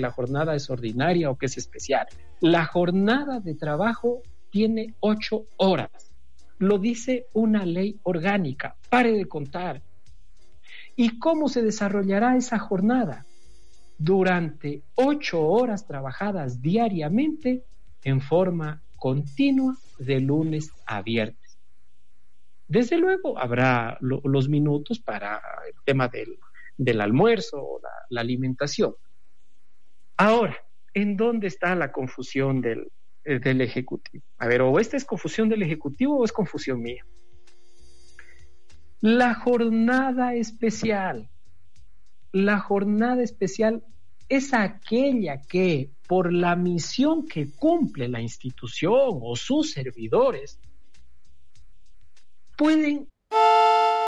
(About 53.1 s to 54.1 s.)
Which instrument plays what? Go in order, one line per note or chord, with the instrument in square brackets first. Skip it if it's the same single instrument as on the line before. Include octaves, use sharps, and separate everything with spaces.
[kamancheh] A4 F5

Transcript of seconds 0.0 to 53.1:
la jornada es ordinaria o que es especial. La jornada de trabajo tiene ocho horas. Lo dice una ley orgánica. Pare de contar. ¿Y cómo se desarrollará esa jornada? Durante ocho horas trabajadas diariamente en forma continua de lunes a viernes. Desde luego habrá los minutos para el tema del, almuerzo o la, alimentación. Ahora, ¿en dónde está la confusión del, del Ejecutivo? A ver, o esta es confusión del Ejecutivo o es confusión mía. La jornada especial. La jornada especial es aquella que, por la misión que cumple la institución o sus servidores, pueden